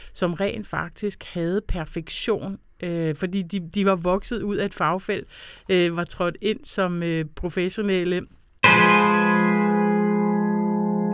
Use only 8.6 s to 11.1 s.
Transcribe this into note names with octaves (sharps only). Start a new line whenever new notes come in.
F3 G#3 G#4 B4 C5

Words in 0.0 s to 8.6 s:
som rent faktisk havde perfektion øh, fordi de, de var vokset ud af et fagfelt, øh, var trådt ind som øh, professionelle